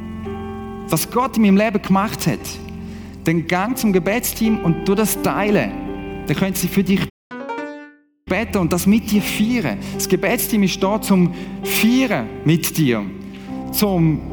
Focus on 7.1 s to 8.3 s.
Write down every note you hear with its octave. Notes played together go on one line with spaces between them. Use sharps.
B3
C#4
A#4
D4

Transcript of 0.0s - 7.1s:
was Gott in meinem Leben gemacht hat. Dann gang zum Gebetsteam und tu das teilen. Dann können sie für dich